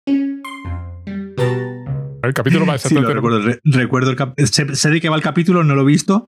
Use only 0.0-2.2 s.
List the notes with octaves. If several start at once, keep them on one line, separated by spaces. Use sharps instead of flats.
C#4
C6
F2
G3
B2 G4 B4 A5 A#5 A6
C#2